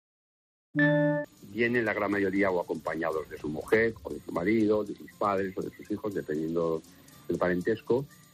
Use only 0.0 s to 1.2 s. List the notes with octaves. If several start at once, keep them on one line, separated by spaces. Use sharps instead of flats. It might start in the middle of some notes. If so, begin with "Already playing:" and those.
D#3 D4 A6